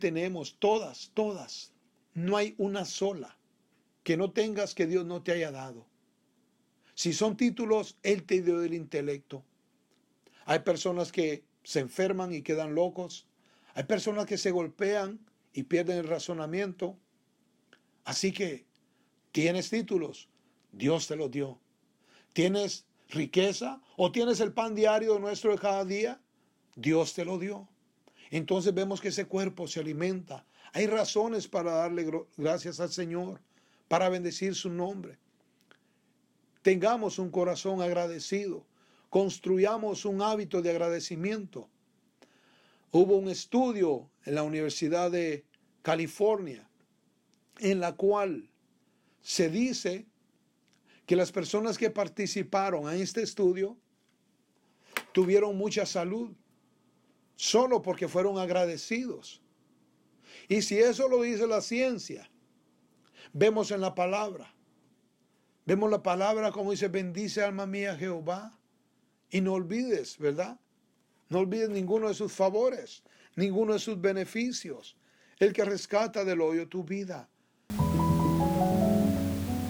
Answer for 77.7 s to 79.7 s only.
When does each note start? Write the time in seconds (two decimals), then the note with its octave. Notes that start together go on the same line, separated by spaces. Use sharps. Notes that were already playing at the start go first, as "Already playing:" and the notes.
Already playing: G#2
77.79 E2 B5
77.94 E3
77.99 B5
78.09 E2
78.19 B5
78.25 E3
78.40 F#3 G#5
78.55 F#3
78.61 F#5
78.71 G#2
78.81 E5
78.86 G#2
79.01 F#2
79.16 F#2
79.32 F#2
79.48 B3